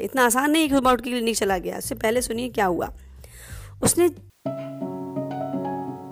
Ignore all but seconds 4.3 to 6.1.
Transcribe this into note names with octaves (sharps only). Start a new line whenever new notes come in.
C#3 E5
F#3 C#4 E5
C#3 D#5
F#5
E5
F#3 C#4
G#5
C#3